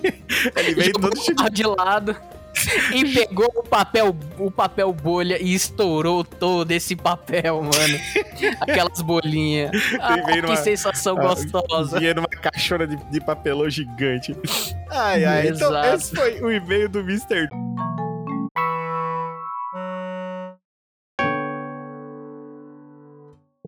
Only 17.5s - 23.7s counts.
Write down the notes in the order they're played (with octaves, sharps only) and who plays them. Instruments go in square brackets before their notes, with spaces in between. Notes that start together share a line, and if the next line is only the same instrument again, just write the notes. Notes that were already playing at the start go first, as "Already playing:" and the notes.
[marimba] B2 F#3 A#3
E3 A#5 C#6
A4 G#5
G3 A3 C#4
[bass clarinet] E3 [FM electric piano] B5 C#6 E6
[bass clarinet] F#3
[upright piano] D3 B3 [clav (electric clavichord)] C#5 G5